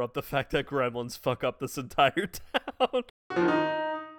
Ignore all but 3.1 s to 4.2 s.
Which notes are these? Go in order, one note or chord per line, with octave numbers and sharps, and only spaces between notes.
F#4
F3
D#3
D#4